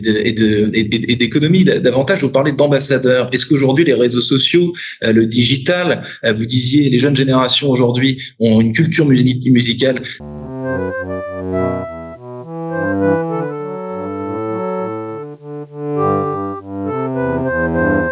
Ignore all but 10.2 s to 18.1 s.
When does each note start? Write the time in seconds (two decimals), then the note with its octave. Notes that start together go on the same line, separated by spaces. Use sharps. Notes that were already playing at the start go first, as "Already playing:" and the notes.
Already playing: D2
10.34 C3
10.64 F#2 C5
10.76 B4
10.88 C5
10.93 F#2
11.09 D5
11.23 F#2
11.52 B2 E5
11.82 E2
12.12 B2
12.41 E3
12.71 G2 C5
13.00 E3 B4
13.30 D3 A4
13.40 B4
13.49 A4
13.59 F#3
13.90 G2
14.19 A2
14.48 F#3
14.78 A2
15.08 D3
15.37 D3
15.67 D3
15.96 G2 G4
16.26 G2
16.56 G2
16.85 C3 A4
17.15 E2 B4
17.44 E2 C5
17.74 G2 C5